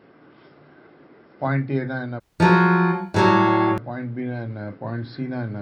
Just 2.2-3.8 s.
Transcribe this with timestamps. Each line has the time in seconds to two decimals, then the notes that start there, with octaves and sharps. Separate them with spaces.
2.40 F3 F#3
3.14 A2 F#3 G3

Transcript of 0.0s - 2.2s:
பாயிண்ட் ஏனா என்ன?